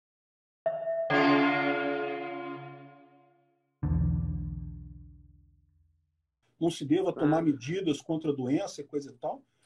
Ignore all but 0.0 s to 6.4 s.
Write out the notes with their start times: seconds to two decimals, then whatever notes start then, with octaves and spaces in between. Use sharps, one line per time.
0.66 E5
1.10 C#3 F4
3.83 B1 E2 D3